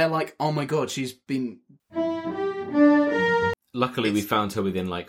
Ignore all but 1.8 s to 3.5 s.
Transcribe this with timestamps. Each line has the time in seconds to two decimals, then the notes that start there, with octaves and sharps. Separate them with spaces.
1.94 E4
2.33 G4
2.71 D4
3.12 A#4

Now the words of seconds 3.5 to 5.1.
Luckily, we found her within like